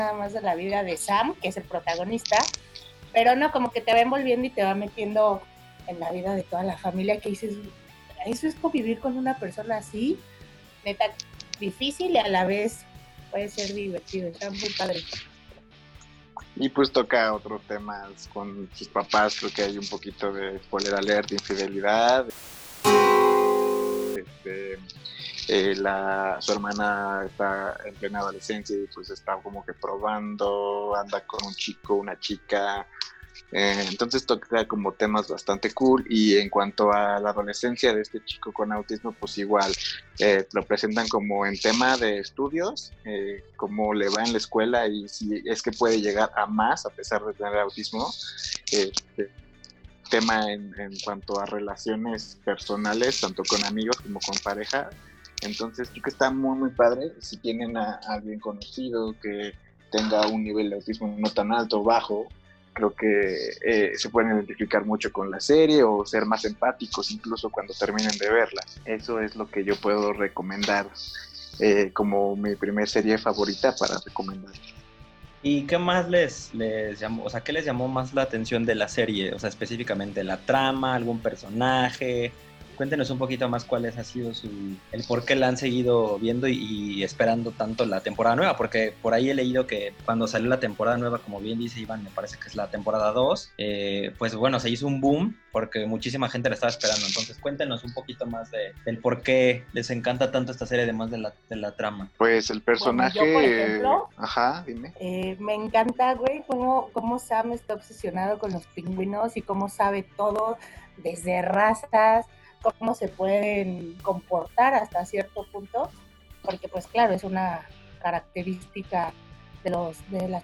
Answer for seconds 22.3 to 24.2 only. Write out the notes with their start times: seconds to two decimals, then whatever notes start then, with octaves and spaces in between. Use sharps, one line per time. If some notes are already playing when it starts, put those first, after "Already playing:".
22.84 G#3 C4 F#4 B4 C5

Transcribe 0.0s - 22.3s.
nada más de la vida de Sam, que es el protagonista, pero no, como que te va envolviendo y te va metiendo en la vida de toda la familia que dices, eso es convivir con una persona así, neta, difícil y a la vez puede ser divertido, está muy padre. Y pues toca otros temas con sus papás, creo que hay un poquito de spoiler alert, infidelidad,